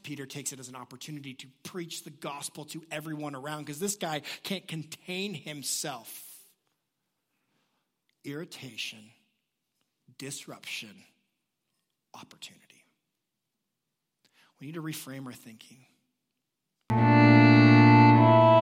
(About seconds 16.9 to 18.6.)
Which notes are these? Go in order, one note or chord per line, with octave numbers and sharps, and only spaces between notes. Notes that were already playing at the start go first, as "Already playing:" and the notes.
Already playing: A#2 A3
D4
E4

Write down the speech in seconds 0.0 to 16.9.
Peter takes it as an opportunity to preach the gospel to everyone around because this guy can't contain himself. Irritation, disruption, opportunity. We need to reframe our thinking